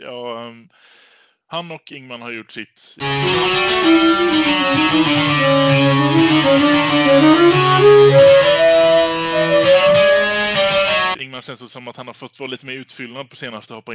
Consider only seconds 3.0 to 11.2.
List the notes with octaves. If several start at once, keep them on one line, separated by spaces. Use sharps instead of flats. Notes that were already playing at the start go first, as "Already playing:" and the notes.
Already playing: C#3
F#3 F#4
E3 F#4
F#3 F#4
G3 F#4
A3 F#4
G3 E4
E4
F4
G3 D#4
F#3 D4
C#4
F#3 D#4
E3 D#4
D3 D4
D#3
D3
C#4
C#3
D4
E4
C#3
D3 D#4
D#3 C#4
F3 D4
D#3
D3 D4
C#4
D#4
F4
C#3 F#4
G#4
C#5
E3
D#3
E3 D5
E5
D#5
D5
F3 C#5
F#3
D5
G#3
D#5
G3 D5
G3 D5
F#3 D#5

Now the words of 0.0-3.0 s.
Ja, ehm, han och Ingman har gjort sitt.